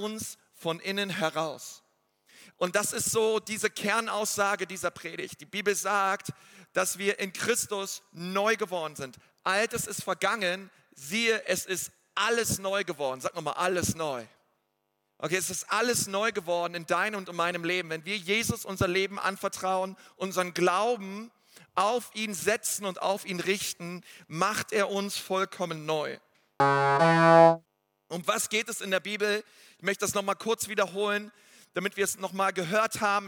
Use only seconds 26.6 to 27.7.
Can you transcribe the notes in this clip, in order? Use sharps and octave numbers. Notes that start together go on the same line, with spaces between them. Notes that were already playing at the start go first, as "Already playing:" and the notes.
Already playing: C#3
E3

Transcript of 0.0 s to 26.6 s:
uns von innen heraus. Und das ist so diese Kernaussage dieser Predigt. Die Bibel sagt, dass wir in Christus neu geworden sind. Altes ist vergangen, siehe, es ist alles neu geworden. Sag nochmal, alles neu. Okay, es ist alles neu geworden in deinem und in meinem Leben. Wenn wir Jesus unser Leben anvertrauen, unseren Glauben auf ihn setzen und auf ihn richten, macht er uns vollkommen neu.